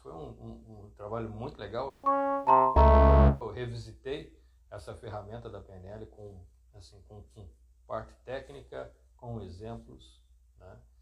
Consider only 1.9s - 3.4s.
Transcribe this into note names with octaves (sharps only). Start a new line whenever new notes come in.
C#4 C#6
C3 A5 A#5 C6
C#2 A3 D#5 A#5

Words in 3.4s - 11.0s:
Eu revisitei essa ferramenta da PNL com, assim, com, com parte técnica, com exemplos, né?